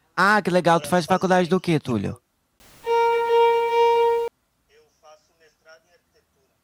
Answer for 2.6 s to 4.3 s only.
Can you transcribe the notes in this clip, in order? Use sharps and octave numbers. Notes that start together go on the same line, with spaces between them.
A#4
A#4
A#4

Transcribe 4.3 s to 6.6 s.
Eu faço mestrado em arquitetura.